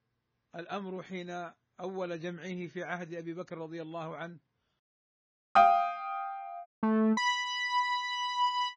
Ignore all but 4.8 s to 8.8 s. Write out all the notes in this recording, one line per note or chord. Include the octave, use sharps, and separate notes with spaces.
F5 G5 D#6
A3
B5